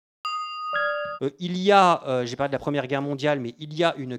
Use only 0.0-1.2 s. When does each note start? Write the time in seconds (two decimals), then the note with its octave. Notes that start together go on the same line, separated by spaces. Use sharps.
0.25 D#6
0.73 D5 F6 G#6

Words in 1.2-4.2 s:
il y a, j'ai parlé de la Première Guerre mondiale, mais il y a une